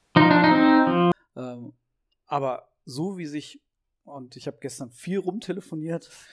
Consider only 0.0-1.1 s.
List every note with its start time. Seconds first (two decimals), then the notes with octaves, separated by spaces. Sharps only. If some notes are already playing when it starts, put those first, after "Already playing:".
0.16 F3 D#4
0.31 D4
0.44 D#4
0.51 C4
0.87 F3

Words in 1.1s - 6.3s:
Ähm, aber so wie sich und ich habe gestern viel rumtelefoniert,